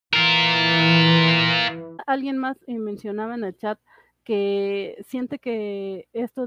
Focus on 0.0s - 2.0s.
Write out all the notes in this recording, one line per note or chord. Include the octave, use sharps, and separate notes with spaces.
E3 F4 A#4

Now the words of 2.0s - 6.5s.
alguien más mencionaba en el chat que siente que esto